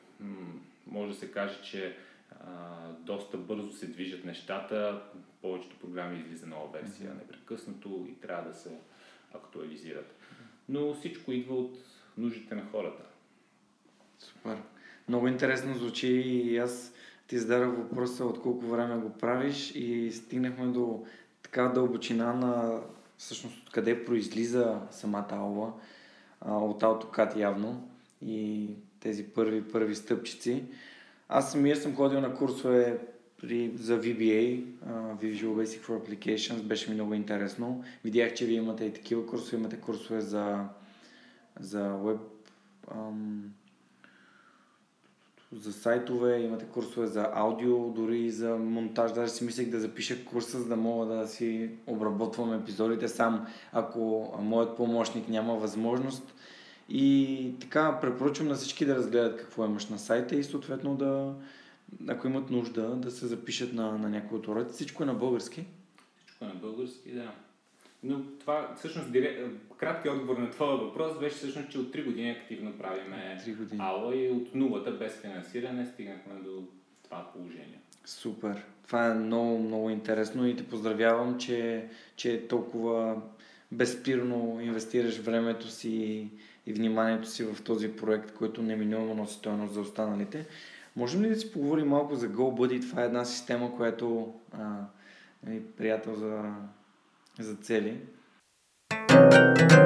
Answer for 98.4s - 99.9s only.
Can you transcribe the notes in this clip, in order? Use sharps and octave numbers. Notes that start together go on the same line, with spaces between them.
A3
C3 E3 F#3 C#4 D#4
A#4 F#5 G5 A#5
E3 E5
D#3 F#3 C5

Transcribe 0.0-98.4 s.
м- може да се каже, че а, доста бързо се движат нещата, повечето програми излиза нова версия непрекъснато и трябва да се актуализират. Но всичко идва от нуждите на хората. Супер. Много интересно звучи и аз ти зададох въпроса от колко време го правиш и стигнахме до така дълбочина на всъщност откъде произлиза самата алба от AutoCAD явно и тези първи, първи стъпчици. Аз самия съм ходил на курсове при, за VBA, uh, Visual Basic for Applications, беше ми много интересно. Видях, че вие имате и такива курсове, имате курсове за, за web, ам, за сайтове, имате курсове за аудио, дори и за монтаж. Даже си мислех да запиша курса, за да мога да си обработвам епизодите сам, ако моят помощник няма възможност. И така, препоръчвам на всички да разгледат какво имаш на сайта и съответно да, ако имат нужда, да се запишат на, на някои от уроките. Всичко е на български. Всичко е на български, да. Но това, всъщност, директ, краткият отговор на това въпрос беше всъщност, че от 3 години активно правиме АЛА и от нулата без финансиране стигнахме до това положение. Супер. Това е много, много интересно и те поздравявам, че, че толкова безспирно инвестираш времето си и вниманието си в този проект, който неминуемо носи стоеност за останалите. Можем ли да си поговорим малко за GoBuddy? Това е една система, която а, е приятел за за цели.